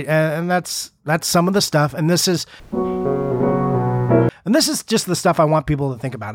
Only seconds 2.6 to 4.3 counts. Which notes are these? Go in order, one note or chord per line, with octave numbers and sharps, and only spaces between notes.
F#3 B3 F#4
C#3
B2
C#3 F#3 B3 F#4
B2
B2 F#3 B3 E4 A#4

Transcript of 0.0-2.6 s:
And, and that's that's some of the stuff. And this is